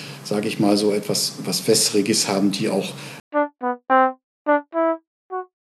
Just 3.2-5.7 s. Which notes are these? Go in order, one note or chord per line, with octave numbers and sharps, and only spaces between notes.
D4
B3
C4
D4
E4
F#4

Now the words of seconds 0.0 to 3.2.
sage ich mal, so etwas was Wässriges haben, die auch